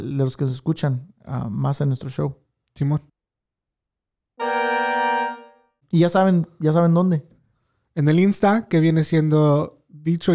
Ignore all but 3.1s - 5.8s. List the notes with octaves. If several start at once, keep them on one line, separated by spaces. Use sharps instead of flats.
A#3 B3 A#4 D5 G5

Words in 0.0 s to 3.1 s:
los que se escuchan ah, más en nuestro show. Simón.